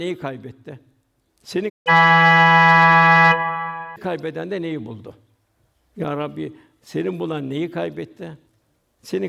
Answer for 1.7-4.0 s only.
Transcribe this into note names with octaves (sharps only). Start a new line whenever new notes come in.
E3 G#5 B5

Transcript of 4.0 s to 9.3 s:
kaybeden de neyi buldu? Ya Rabbi, senin bulan neyi kaybetti? Seni